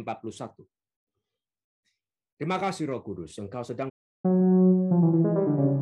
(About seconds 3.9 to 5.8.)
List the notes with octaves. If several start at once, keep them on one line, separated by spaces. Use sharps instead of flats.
F#3
F3
E3
E3
G#3
G3
D3
C#3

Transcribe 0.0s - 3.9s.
41. Terima kasih Roh Kudus, Engkau sedang